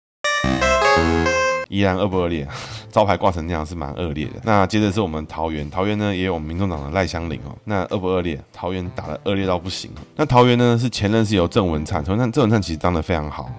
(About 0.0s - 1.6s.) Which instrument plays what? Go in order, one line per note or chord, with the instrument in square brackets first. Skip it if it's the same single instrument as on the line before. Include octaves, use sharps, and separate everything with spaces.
[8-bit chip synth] D5 A#6
C2
C5 E5
G#4 C#5
E2
C5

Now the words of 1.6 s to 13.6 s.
依然恶不恶劣？招牌挂成那样是蛮恶劣的。那接着是我们桃园，桃园呢也有民众党的赖香伶哦。那恶不恶劣？桃园打得恶劣到不行。那桃园呢是前任是由郑文灿，郑文灿郑文灿其实当的非常好。